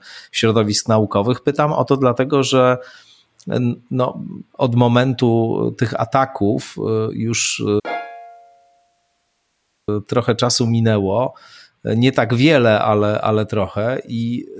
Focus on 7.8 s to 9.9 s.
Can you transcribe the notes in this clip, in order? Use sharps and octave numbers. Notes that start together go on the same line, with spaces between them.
A#4 C#5 F5 G#5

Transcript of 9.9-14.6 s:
trochę czasu minęło nie tak wiele, ale, ale trochę i